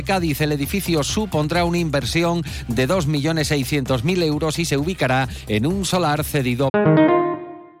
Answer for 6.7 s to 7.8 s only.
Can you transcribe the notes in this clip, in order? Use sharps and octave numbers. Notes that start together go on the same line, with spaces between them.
G#3
D#3
D#4
F4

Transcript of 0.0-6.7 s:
Cádiz. El edificio supondrá una inversión de 2.600.000 euros y se ubicará en un solar cedido